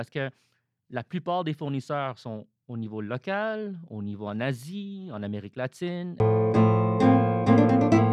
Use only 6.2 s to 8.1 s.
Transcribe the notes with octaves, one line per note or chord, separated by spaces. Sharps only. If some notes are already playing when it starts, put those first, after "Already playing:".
Already playing: A2 F3 A3
A2 F3 A3
A2 F3 A#3 C4
A2 F3 A#3 C4
D4
C4
D4
A2 F3 A#3 E4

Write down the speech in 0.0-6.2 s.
Est-ce que la plupart des fournisseurs sont au niveau local, au niveau en Asie, en Amérique latine,